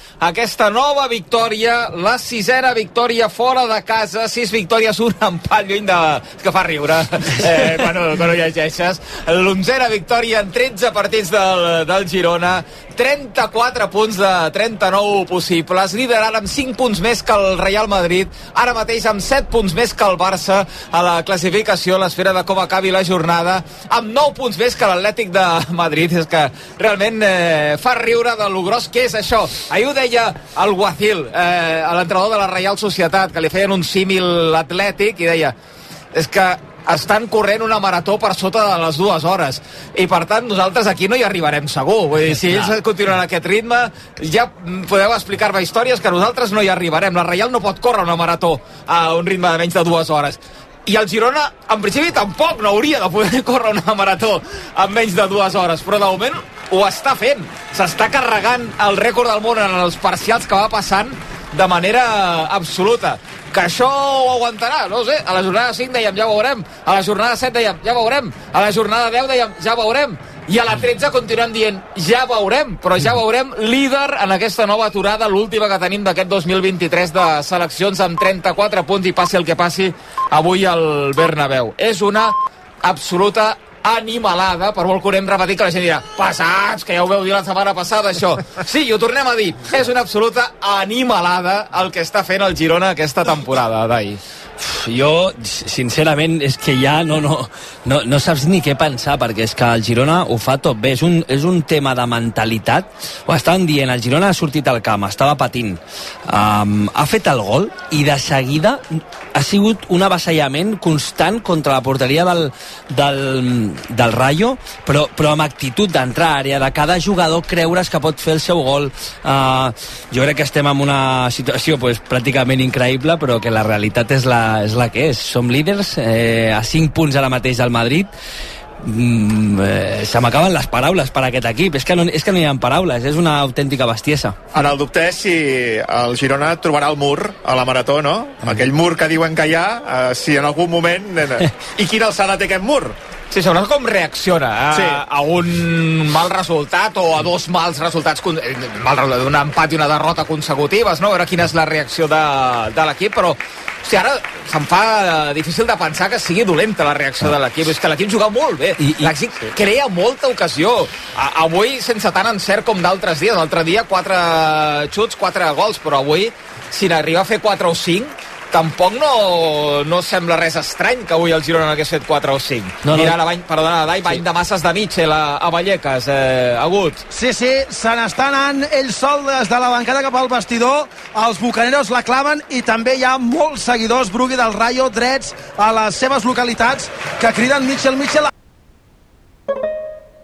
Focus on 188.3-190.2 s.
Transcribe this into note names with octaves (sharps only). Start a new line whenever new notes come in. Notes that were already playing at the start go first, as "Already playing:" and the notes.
C#5
C5
D#5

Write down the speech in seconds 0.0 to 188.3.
aquesta nova victòria, la sisena victòria fora de casa, sis victòries, un empat lluny de... Que fa riure eh, quan, quan ho llegeixes. L'onzena victòria en 13 partits del, del Girona, 34 punts de 39 possibles, liderant amb 5 punts més que el Real Madrid, ara mateix amb 7 punts més que el Barça a la classificació, a l'esfera de com acabi la jornada, amb 9 punts més que l'Atlètic de Madrid. És que realment eh, fa riure de lo gros que és això. Ahir ho deia el Guacil, eh, l'entrenador de la Reial Societat, que li feien un símil atlètic, i deia és que estan corrent una marató per sota de les dues hores. I per tant nosaltres aquí no hi arribarem segur. Vull dir, si ells continuen aquest ritme ja podeu explicar-me històries que nosaltres no hi arribarem, la Reial no pot córrer una marató a un ritme de menys de dues hores. I el Girona, en principi, tampoc no hauria de poder córrer una marató en menys de dues hores, però de moment ho està fent. S'està carregant el rècord del món en els parcials que va passant de manera absoluta. Que això ho aguantarà, no sé. A la jornada 5 dèiem, ja veurem. A la jornada 7 dèiem, ja veurem. A la jornada 10 dèiem, ja veurem. I a la 13 continuem dient, ja veurem, però ja veurem líder en aquesta nova aturada, l'última que tenim d'aquest 2023 de seleccions amb 34 punts i passi el que passi avui al Bernabéu. És una absoluta animalada, per molt que ho anem que la gent dirà, passats, que ja ho veu dir la setmana passada, això. Sí, i ho tornem a dir, és una absoluta animalada el que està fent el Girona aquesta temporada, Dai. Jo, sincerament, és que ja no, no, no, no saps ni què pensar, perquè és que el Girona ho fa tot bé. És un, és un tema de mentalitat. Ho estaven dient, el Girona ha sortit al camp, estava patint, um, ha fet el gol i de seguida ha sigut un avasallament constant contra la porteria del, del, del Rayo, però, però amb actitud d'entrar a àrea, de cada jugador creure's que pot fer el seu gol. Uh, jo crec que estem en una situació pues, pràcticament increïble, però que la realitat és la, és la que és. Som líders, eh, a 5 punts ara mateix al Madrid, mm, eh, se m'acaben les paraules per a aquest equip és que, no, és que no hi ha paraules, és una autèntica bestiesa En el dubte és si el Girona trobarà el mur a la Marató, no? Aquell mur que diuen que hi ha, eh, si en algun moment... eh, I quina alçada té aquest mur? Sí, segons com reacciona a, Sí. a un mal resultat o a dos mals resultats, con- eh, mal resultat, un empat i una derrota consecutives, no? A veure quina és la reacció de, de l'equip, però o sigui, ara se'm fa eh, difícil de pensar que sigui dolenta la reacció de l'equip. És que l'equip juga molt bé. I- i- L'equip crea molta ocasió. A, avui sense tant encert com d'altres dies. L'altre dia quatre xuts, quatre gols, però avui si n'arriba a fer 4 o 5 tampoc no, no sembla res estrany que avui el Girona n'hagués fet 4 o 5. No, no. Mira, la bany, perdona, Dai, bany de masses de Mitchell a, a Vallecas, eh, agut. Sí, sí, se n'està anant ell sol des de la bancada cap al vestidor. Els bucaneros la claven i també hi ha molts seguidors, Brugui del Rayo, drets a les seves localitats, que criden Mitchell, Mitchell.